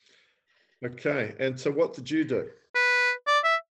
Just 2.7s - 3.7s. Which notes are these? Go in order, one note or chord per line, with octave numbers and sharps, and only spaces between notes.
B4
D5
E5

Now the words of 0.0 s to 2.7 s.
Okay. And so what did you do?